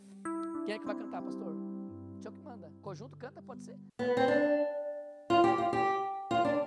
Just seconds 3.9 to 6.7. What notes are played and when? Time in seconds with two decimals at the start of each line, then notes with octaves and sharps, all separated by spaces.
3.99 B3
4.17 C4
4.28 D4
5.30 F4
5.44 G4
5.58 F4
5.73 G4
6.31 F4
6.45 D4